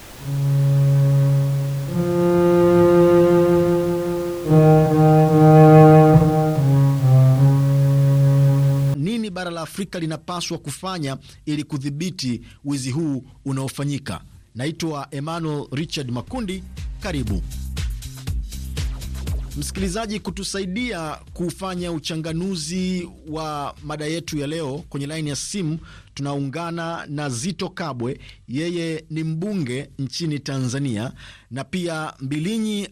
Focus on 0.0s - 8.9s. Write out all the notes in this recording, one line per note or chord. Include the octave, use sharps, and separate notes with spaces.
C#3
F3
D#3
D#3
D#3
D#3
C#3
C3
C#3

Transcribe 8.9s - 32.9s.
nini bara la Afrika linapaswa kufanya ili kudhibiti wizi huu unaofanyika. Naitwa Emmanuel Richard Makundi, karibu msikilizaji kutusaidia kufanya uchanganuzi wa mada yetu ya leo. Kwenye laini ya simu tunaungana na Zito Kabwe, yeye ni mbunge nchini Tanzania, na pia Mbilinyi